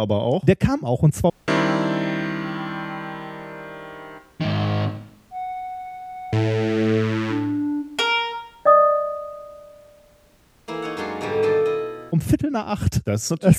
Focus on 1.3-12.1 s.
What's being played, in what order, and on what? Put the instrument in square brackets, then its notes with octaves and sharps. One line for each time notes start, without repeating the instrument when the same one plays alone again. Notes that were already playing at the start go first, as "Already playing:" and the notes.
[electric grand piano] D#3 G3 C4 D4 E4
[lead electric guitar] G#2 D#3
[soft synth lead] F#5
[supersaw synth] A2 [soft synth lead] A4
[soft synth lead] D4
[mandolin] A#4
[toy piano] D5 D#5 D#6
[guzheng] E3 A#3 E4
D#4 C#5 F#5
F#2 G#3 D4 F4 F#4 C6
G#2 B2 D3 G3
D#3 D4 F4 A4 D#5 A5
E4 D#5